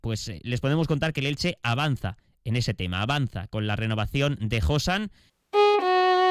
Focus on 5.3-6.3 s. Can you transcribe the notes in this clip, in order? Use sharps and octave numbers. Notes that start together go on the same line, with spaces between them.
G#4
F#4